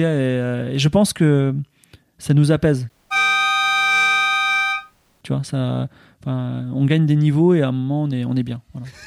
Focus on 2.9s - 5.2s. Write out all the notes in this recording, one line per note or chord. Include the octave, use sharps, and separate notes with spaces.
G5 D#6